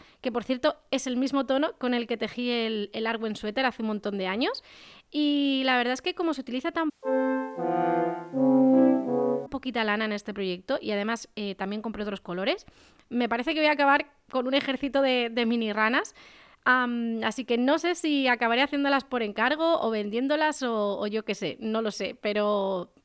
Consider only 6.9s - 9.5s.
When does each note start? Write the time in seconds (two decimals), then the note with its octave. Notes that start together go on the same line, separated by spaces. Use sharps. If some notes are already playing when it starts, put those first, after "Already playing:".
7.04 C4 A4 C5
7.57 E3 F3 B3
8.34 C#3 C4
8.71 G3 D4 E4
9.06 C#3 B3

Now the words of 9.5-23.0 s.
poquita lana en este proyecto, y además eh, también compré otros colores, me parece que voy a acabar con un ejército de mini ranas así que no sé si acabaré haciéndolas por encargo o vendiéndolas o, yo qué sé, no lo sé, pero,